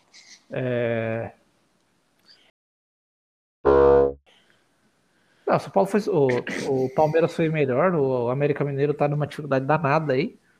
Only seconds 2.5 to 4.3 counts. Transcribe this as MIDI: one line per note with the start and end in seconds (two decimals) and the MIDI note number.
3.66 4.03 37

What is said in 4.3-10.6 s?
Não, São Paulo foi, o, o Palmeiras foi melhor, o América Mineiro tá numa dificuldade danada aí.